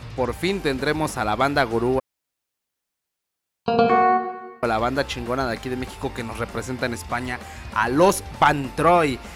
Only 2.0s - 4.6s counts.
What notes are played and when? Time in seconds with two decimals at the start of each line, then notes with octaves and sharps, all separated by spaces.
3.68 A#3
3.79 A#3
3.90 F#4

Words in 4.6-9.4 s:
a la banda chingona de aquí de México que nos representa en España, a los Pantroy.